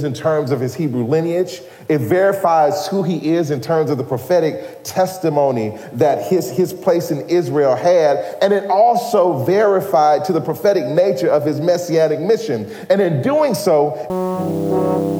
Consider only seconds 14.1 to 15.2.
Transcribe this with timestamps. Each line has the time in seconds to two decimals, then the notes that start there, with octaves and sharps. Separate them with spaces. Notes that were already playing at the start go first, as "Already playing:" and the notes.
Already playing: F#3
14.34 G2 E3
14.70 F#3